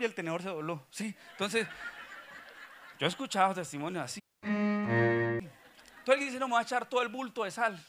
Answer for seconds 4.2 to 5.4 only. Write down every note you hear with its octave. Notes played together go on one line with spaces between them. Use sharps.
G#3
A#2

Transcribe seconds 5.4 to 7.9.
Entonces alguien dice, no, me va a echar todo el bulto de sal.